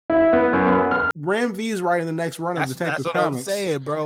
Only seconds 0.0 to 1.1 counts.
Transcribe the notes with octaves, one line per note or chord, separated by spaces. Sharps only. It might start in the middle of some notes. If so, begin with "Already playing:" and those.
E4
B3
F#2
B3
F6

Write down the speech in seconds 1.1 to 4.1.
Ram V is writing the next run that's, of Detective that's what I'm saying, bro.